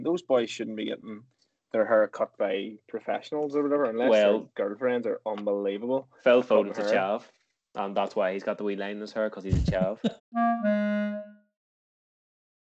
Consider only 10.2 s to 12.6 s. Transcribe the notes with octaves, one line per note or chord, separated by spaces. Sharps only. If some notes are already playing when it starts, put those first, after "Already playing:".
A#3
G#3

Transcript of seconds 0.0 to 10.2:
Those boys shouldn't be getting their hair cut by professionals or whatever, unless well, their girlfriends are unbelievable. Phil Foden's a chav, and that's why he's got the wee line in his hair because he's a chav,